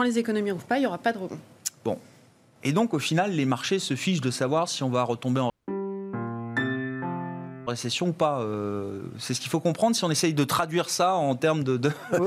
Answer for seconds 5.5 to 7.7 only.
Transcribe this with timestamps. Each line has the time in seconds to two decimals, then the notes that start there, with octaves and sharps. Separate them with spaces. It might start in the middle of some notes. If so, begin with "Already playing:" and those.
5.68 G3
6.13 A#2
6.57 C3 A6
7.02 F3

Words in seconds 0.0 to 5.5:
les économies n'ouvrent pas, il n'y aura pas de rebond. Bon. Et donc, au final, les marchés se fichent de savoir si on va retomber en